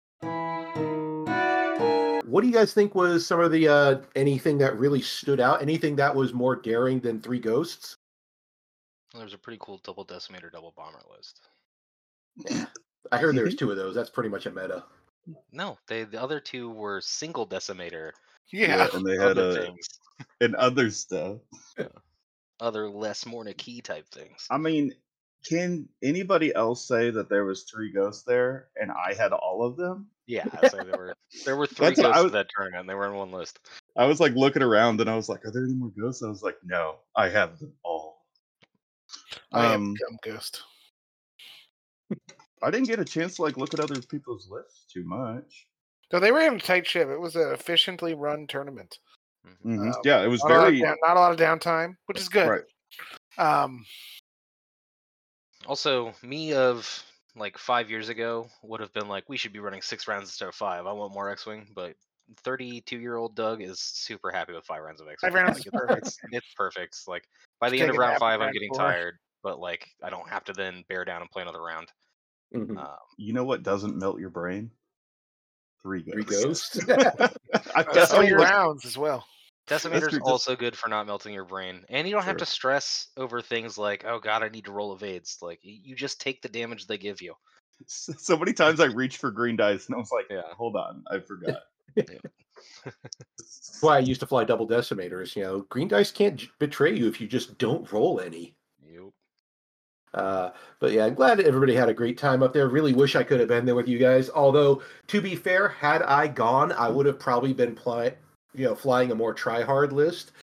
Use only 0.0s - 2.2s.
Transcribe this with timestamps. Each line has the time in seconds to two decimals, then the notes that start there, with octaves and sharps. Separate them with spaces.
0.22 E3 E4
0.75 D#3
1.27 E4 F#4 D5
1.79 D4 A#4 E5 G#5